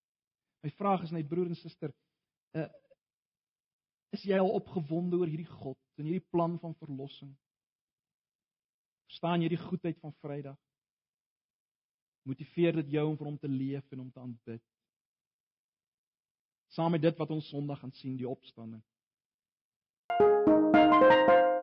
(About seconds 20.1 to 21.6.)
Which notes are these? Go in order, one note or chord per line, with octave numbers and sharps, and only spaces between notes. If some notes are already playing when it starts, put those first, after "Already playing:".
Already playing: F5
G#4
D#4
D#4 F5
C6
C5
A#5
C5 F5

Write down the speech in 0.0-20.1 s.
My vraag is net broer en suster, uh, is jy al opgewonde oor hierdie God en hierdie plan van verlossing? Verstaan jy die goedheid van Vrydag? Motiveer dit jou om vir hom te leef en om te aanbid. Saam met dit wat ons Sondag gaan sien, die opstanding.